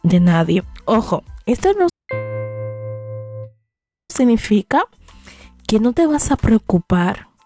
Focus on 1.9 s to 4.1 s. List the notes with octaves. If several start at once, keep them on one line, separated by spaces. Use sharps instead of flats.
A2 C5 C7